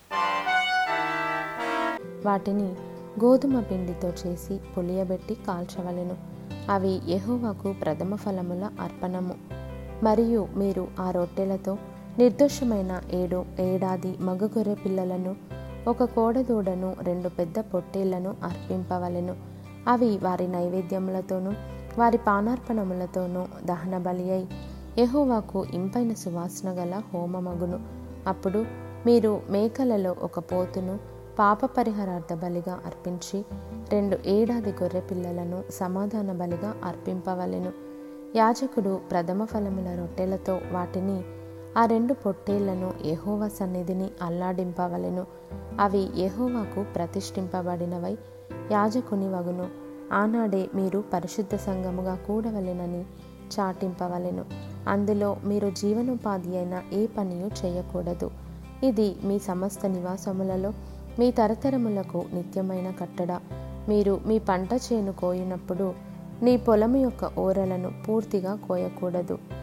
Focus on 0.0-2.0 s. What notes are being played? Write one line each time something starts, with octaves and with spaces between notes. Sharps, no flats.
G2 F3 D4 D5 A5 C6
F#5
D#3 E4 G4 E5 A5
A#3 C#4 D#4 E4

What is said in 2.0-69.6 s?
వాటిని గోధుమ పిండితో చేసి పులియబెట్టి కాల్చవలెను. అవి యెహోవాకు ప్రథమ ఫలముల అర్పణము. మరియు మీరు ఆ రొట్టెలతో నిర్దోషమైన ఏడు ఏడాది మగగొర్రె పిల్లలను ఒక కోడదూడను రెండు పెద్ద పొట్టేళ్ళను అర్పింపవలెను. అవి వారి నైవేద్యములతోనూ వారి పానార్పణములతోనూ దహన బలి అయి యెహోవాకు ఇంపైన సువాసన గల హోమమగును. అప్పుడు మీరు మేకలలో ఒక పోతును పాప పరిహారార్థ బలిగా అర్పించి రెండు ఏడాది గొర్రె పిల్లలను సమాధాన బలిగా అర్పింపవలెను. యాజకుడు ప్రథమ ఫలముల రొట్టెలతో వాటిని ఆ రెండు పొట్టేళ్ళను యహోవ సన్నిధిని అల్లాడింపవలెను. అవి యహోవాకు ప్రతిష్ఠింపబడినవై యాజకుని వగును. ఆనాడే మీరు పరిశుద్ధ సంఘముగా కూడవలెనని చాటింపవలెను. అందులో మీరు జీవనోపాధి అయిన ఏ పనియు చేయకూడదు. ఇది మీ సమస్త నివాసములలో మీ తరతరములకు నిత్యమైన కట్టడ. మీరు మీ పంట చేను కోయినప్పుడు నీ పొలము యొక్క ఓరలను పూర్తిగా కోయకూడదు.